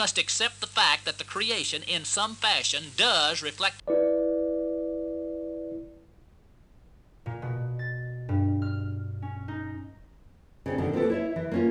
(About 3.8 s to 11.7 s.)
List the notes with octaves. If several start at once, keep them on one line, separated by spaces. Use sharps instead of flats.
E4 B4 D5
A#2
B2
A6
G2
F6
C#4
D#4
C#3 C4 D4
B2 D3 D#3
A#3 C4 F4 G4 A4 B4
E4 C#5 E5
E3
A#3 C#4 F4